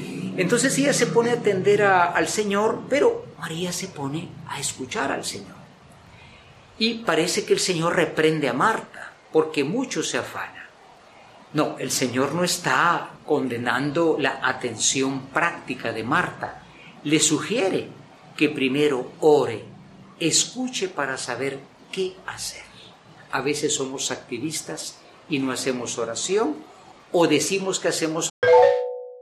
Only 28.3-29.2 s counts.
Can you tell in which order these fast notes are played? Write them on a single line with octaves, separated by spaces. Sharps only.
B4 E5 A5 F#5 C#5